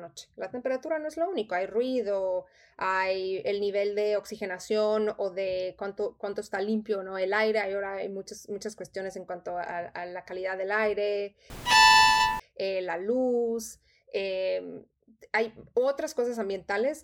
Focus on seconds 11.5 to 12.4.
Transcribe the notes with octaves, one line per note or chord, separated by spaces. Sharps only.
A5 B5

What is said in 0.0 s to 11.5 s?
noche. La temperatura no es lo único, hay ruido, hay el nivel de oxigenación o de cuánto, cuánto está limpio no el aire, ahora hay muchas, muchas cuestiones en cuanto a, la calidad del aire,